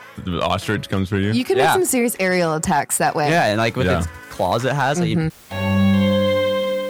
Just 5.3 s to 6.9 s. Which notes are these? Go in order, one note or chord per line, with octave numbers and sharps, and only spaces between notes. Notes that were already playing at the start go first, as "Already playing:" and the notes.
G2 C#5
C5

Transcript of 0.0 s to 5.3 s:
the ostrich comes for you. You could Yeah. make some serious aerial attacks that way. Yeah, and like with Yeah. its claws it has, like you Mhm.